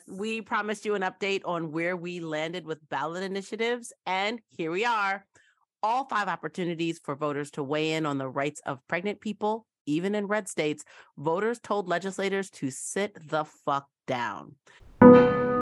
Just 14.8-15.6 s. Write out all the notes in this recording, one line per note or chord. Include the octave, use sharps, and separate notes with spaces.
B3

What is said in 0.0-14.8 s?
We promised you an update on where we landed with ballot initiatives. And here we are. All five opportunities for voters to weigh in on the rights of pregnant people, even in red states. Voters told legislators to sit the fuck down.